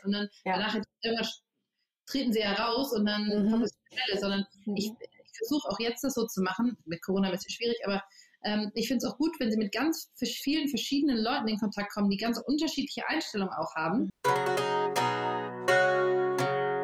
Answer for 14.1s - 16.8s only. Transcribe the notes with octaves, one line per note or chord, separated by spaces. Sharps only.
C#3 F#3 B4
G#4
F#4
D#4 G#4
B2 F#3 D#4 G#4
C#3 G#3 C#4 F#4
C#3 F#3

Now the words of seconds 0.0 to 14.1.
Und dann ja. danach immer treten sie ja raus und dann mhm. kommt es Stelle. Sondern mhm. ich, ich versuche auch jetzt das so zu machen. Mit Corona ein bisschen schwierig, aber ähm, ich finde es auch gut, wenn sie mit ganz vielen verschiedenen Leuten in Kontakt kommen, die ganz unterschiedliche Einstellungen auch haben.